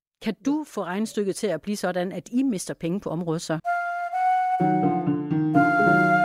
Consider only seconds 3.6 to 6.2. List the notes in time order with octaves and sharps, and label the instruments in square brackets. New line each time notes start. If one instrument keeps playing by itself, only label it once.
[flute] F5
F#5
[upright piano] D#3 F#3 [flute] F#5
[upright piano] D3 F3
D3
D#3
[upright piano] D3 F3 [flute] F5
[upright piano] G#3
D#3 F#3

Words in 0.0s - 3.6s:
kan du få regnstykket til at blive sådan, at I mister penge på området så,